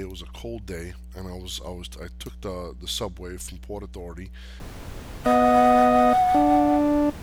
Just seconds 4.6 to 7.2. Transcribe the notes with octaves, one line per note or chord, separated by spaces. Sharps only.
B3 D#5 F#5
D4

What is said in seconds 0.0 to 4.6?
It was a cold day, and I was I was I took the the subway from Port Authority,